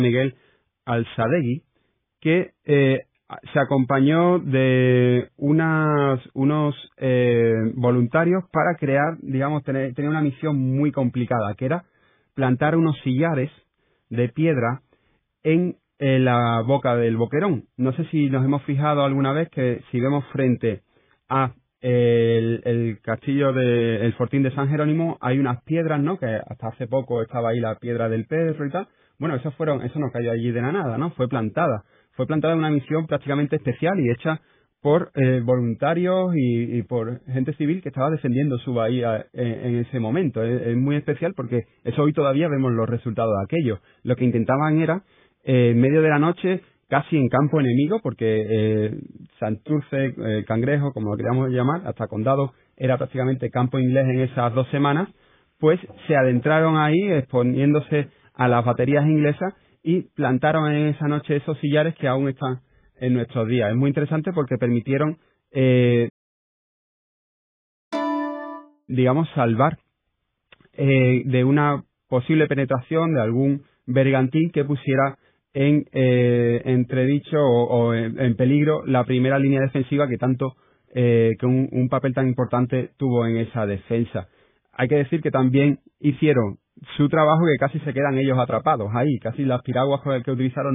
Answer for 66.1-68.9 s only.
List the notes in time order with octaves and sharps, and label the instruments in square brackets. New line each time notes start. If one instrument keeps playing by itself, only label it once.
[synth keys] D4 A6 [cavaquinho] E4 D5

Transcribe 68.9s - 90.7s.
digamos, salvar eh, de una posible penetración de algún bergantín que pusiera en eh, entredicho o, en, peligro la primera línea defensiva que tanto que un, un, papel tan importante tuvo en esa defensa. Hay que decir que también hicieron su trabajo que casi se quedan ellos atrapados ahí, casi las piraguas que utilizaron